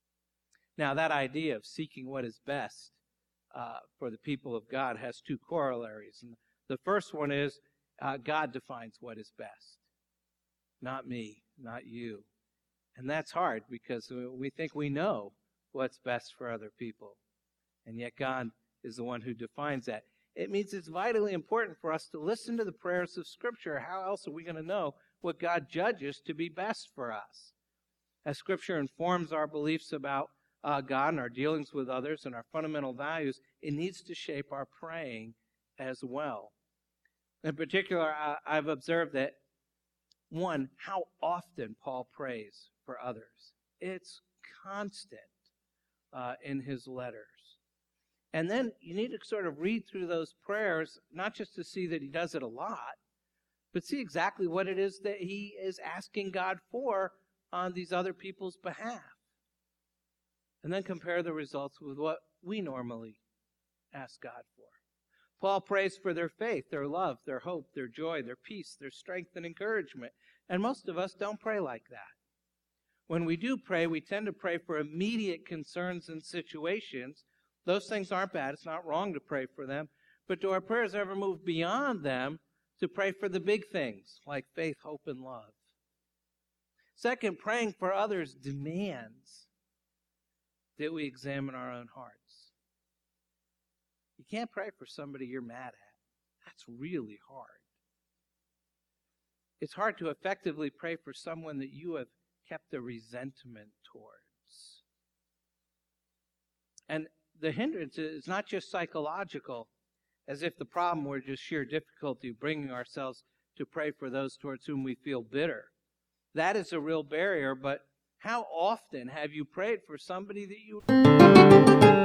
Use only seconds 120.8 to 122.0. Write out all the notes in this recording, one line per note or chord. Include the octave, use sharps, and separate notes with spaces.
C4
D3
G3 F4
D3 F#4
C4 G4
D3 G4
G3 G#4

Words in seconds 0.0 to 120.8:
Now, that idea of seeking what is best uh, for the people of God has two corollaries. And the first one is uh, God defines what is best, not me, not you. And that's hard because we think we know what's best for other people. And yet God is the one who defines that. It means it's vitally important for us to listen to the prayers of Scripture. How else are we going to know what God judges to be best for us? As Scripture informs our beliefs about uh, God and our dealings with others and our fundamental values, it needs to shape our praying as well. In particular, I've observed that one, how often Paul prays for others. It's constant uh, in his letters. And then you need to sort of read through those prayers, not just to see that he does it a lot, but see exactly what it is that he is asking God for on these other people's behalf. And then compare the results with what we normally ask God for. Paul prays for their faith, their love, their hope, their joy, their peace, their strength and encouragement. And most of us don't pray like that. When we do pray, we tend to pray for immediate concerns and situations. Those things aren't bad. It's not wrong to pray for them. But do our prayers ever move beyond them to pray for the big things like faith, hope, and love? Second, praying for others demands that we examine our own hearts. You can't pray for somebody you're mad at. That's really hard. It's hard to effectively pray for someone that you have kept a resentment towards. And the hindrance is not just psychological. as if the problem were just sheer difficulty bringing ourselves to pray for those towards whom we feel bitter. That is a real barrier, but how often have you prayed for somebody that you